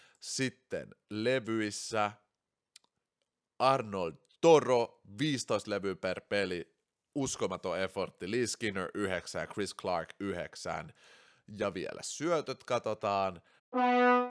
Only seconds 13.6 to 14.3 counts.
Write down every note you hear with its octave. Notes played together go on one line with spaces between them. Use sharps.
B3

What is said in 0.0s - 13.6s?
Sitten levyissä Arnold Toro 15 levyä per peli. Uskomaton effortti. Lee Skinner 9 ja Chris Clark 9. Ja vielä syötöt katsotaan.